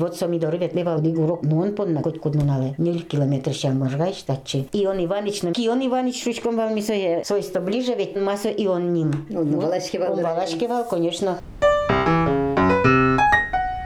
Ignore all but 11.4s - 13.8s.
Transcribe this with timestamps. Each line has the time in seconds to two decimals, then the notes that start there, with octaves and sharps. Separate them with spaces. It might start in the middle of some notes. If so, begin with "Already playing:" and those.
11.62 D5
11.89 C2
12.06 E3
12.26 C#3
12.57 F#2
12.69 B4
12.84 C3
13.18 G#5
13.32 A#6
13.53 F#5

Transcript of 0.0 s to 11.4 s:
вот со мидоры ветлевал одиг урок нуын подна коть куднунале. Нюль километр щам можгай штатче. Ион Иванич, на Ион Иванич ручком вал мисое свойство ближе, ведь масо Ион ним. Ну, ну, Валашкевал, Он да. Валашкевал, конечно.